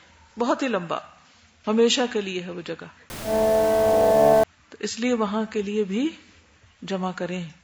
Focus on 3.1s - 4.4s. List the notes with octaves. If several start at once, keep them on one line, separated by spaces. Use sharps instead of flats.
G#2 A3
G#2
G2
D3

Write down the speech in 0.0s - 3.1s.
بہت ہی لمبا۔ ہمیشہ کے لیے ہے وہ جگہ۔